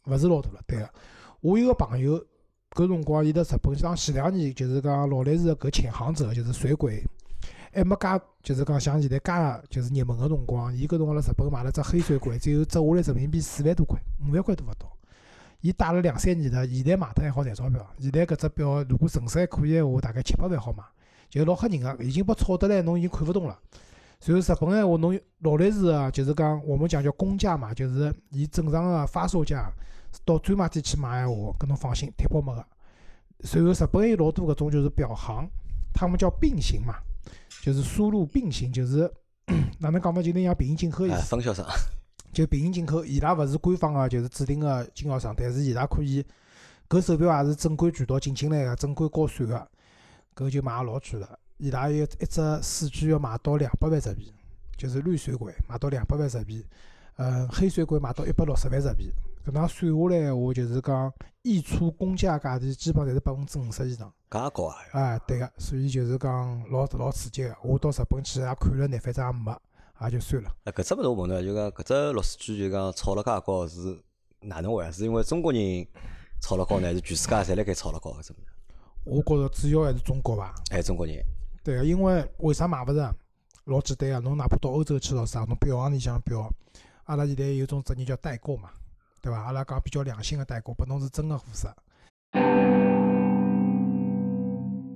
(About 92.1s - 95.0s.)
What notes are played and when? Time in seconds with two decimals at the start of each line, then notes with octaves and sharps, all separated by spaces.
92.34 G2 C3 B3 C4